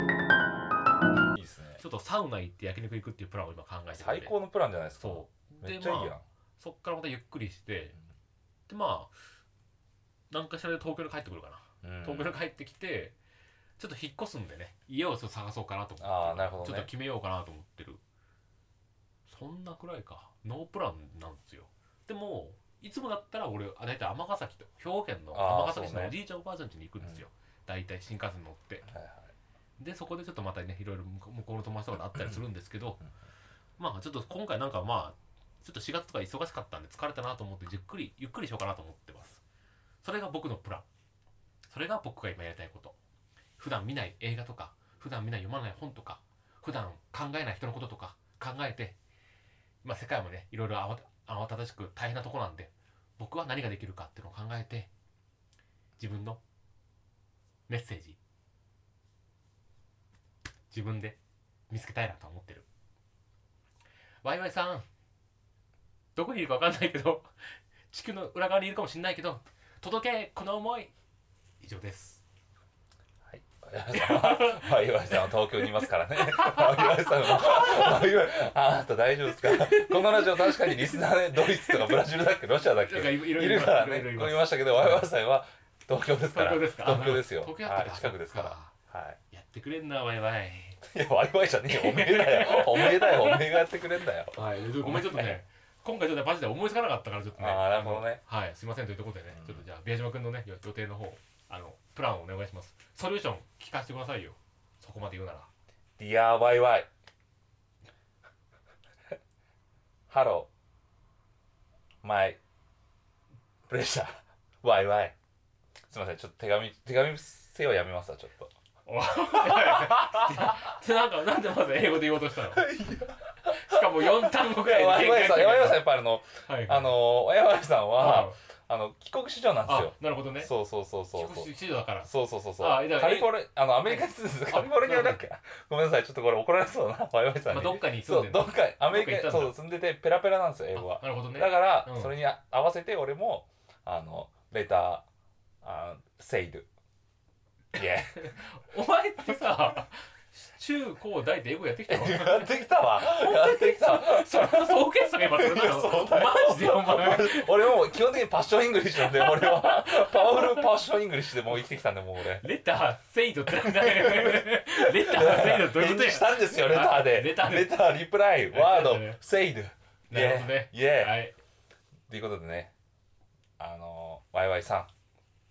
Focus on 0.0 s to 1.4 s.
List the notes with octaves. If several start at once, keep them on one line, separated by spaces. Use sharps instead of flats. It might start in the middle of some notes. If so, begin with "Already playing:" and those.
Already playing: D2 C#3 F3 A3 A6
A#6
A6
G6
F#6
D#6
E6
A#1 G#2 F3 F#6
F6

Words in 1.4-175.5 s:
いいですね。ちょっとサウナ行って焼肉行くっていうプランを今考えてる最高のプランじゃないですか。そう。めっちゃいいやん。まあ、そっからまたゆっくりして、でまあ何かしらで東京に帰ってくるかな、うん東京に帰ってきてちょっと引っ越すんでね。家をちょっと探そうかなと思って。ああ、なるほどね。ちょっと決めようかなと思ってる。そんなくらいか。ノープランなんですよ。でもいつもだったら俺あ大体尼崎と兵庫県の尼崎市のおじいちゃんおばあちゃん家に行くんですよ、大体新幹線乗って。はいはい。でそこでちょっとまたねいろいろ向こうの友達とかと会ったりするんですけど、うん。まあちょっと今回なんかまあちょっと4月とか忙しかったんで疲れたなと思ってじっくりゆっくりしようかなと思ってます。それが僕のプランそれが僕が今やりたいこと。普段見ない映画とか普段見ない読まない本とか普段考えない人のこととか考えてまあ世界もねいろいろ慌た慌ただしく大変なとこなんで僕は何ができるかっていうのを考えて自分のメッセージ自分で見つけたいなと思ってる。ワイワイさんどこにいるか分かんないけど地球の裏側にいるかもしれないけど届けこの思い。以上ですはい。ワイワイさんは東京にいますからね。ワイワイさんは、ワイワイ、あなた大丈夫ですか？このラジオ確かにリスナーね、ドイツとかブラジルだっけ、ロシアだっけ？いるからね。いましたけど、ワイワイさんは東京ですから。東京ですか？東京ですよ。はい、近くですから。はい。やってくれんなワイワイいや、ワイワイじゃねえよ。おめえだよ。おめえだよ。おめえがやってくれんだよ。はいごめんちょっとね今回ちょっとマジで思いつかなかったからちょっとねあーなるほどねはいすいませんというところでね、ちょっとじゃあ宮島君のね予予定の方あのプランをお願いしますソリューション聞かせてくださいよそこまで言うなら Dear ワイワイ。ハロー。マイ。プレッシャー。ワイワイ。すいません。ちょっと手紙、手紙せよやめますわ、ちょっと。お なんか、なんでまず英語で言おうとしたの？しかも4単語ぐらいでワイワイさん、ワイワイさんやっぱりあの、はいあの、ワイワイさんは、あ あの、帰国子女なんですあよ。なるほどねそうそうそうそうそう。指導だからそうそうそうそう。あじゃあカリフォルあの、アメリカに住んでるカリフォルニアだっけごめんなさい、ちょっとこれ怒られそうだな、 ワイワイさんに。まあどっかに住そう、んでんのどっか、アメリカに、そう、住んでて、ペラペラなんですよ、英語はあ。なるほどねだから、うんそれに合わせて俺も、あの、 letter、あ said。いや、お前ってさ中高大で英語やってきたのやってきたわ。やってきたわ。それの総決算が今それなのマジでお前俺も基本的に passion English なんで、俺は、 powerful passion English でもう生きてきたんで、もう俺。letter said ってなんだよ letter saidどういうことやしたんですよ、 letter で。あ letter で letter、reply、word ね、 said。なるほどねイエーイ。はいということでね、あのー、ワイワイさ